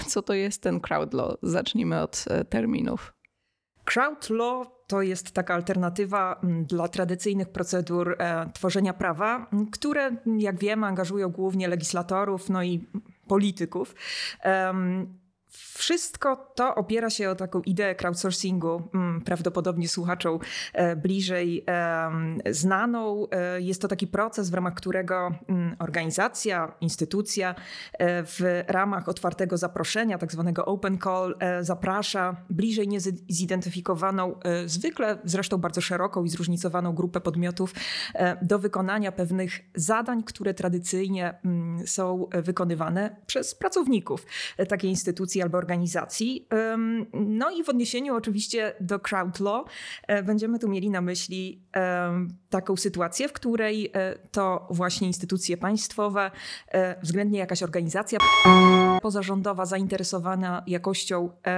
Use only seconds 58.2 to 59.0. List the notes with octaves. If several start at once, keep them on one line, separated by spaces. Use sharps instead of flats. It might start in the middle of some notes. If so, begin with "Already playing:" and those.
Already playing: C#6
F#3